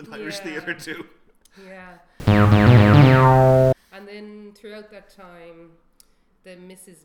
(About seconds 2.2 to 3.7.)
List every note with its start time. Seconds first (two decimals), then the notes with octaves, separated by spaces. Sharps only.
2.27 G#2
2.52 G#2
2.66 B2
2.77 G#2
2.94 D3
3.02 C3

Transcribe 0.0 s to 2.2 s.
in Irish Yeah. theatre do. Yeah,